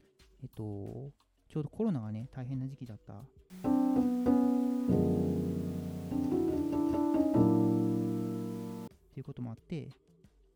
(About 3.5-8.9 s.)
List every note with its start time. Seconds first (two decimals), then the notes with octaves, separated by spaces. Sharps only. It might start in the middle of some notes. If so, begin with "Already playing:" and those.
Already playing: F#3
3.64 C4 D4
3.96 B3
4.26 B3 C#4
4.88 F#2 D3 F3 G#3 B3
6.11 C4 D4
6.31 E4 F#4
6.48 D#4
6.52 D4 E4
6.72 D4 E4
6.93 D4 E4
7.14 C#4 D#4
7.34 A#2 F#3 A#3 D4 E4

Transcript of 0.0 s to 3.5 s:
えっと、ちょうどコロナがね、大変な時期だったっ